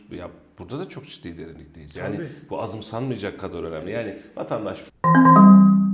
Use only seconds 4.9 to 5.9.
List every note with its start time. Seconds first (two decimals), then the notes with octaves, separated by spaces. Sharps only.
5.04 E3
5.15 C4
5.25 E3
5.36 G3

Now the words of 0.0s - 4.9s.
ya burada da çok ciddi derinlikteyiz. Yani Tabii. bu azımsanmayacak kadar önemli. Yani vatandaş